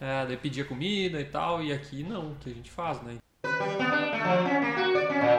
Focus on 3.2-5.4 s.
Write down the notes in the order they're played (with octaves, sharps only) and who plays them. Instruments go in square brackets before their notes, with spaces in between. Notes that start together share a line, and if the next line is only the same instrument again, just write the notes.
[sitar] B4
G3
B3
D4
A3
F3
C#4
A#3
F#4
D5
C#4
A#2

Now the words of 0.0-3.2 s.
É, daí pedia comida e tal, e aqui não, que a gente faz, né?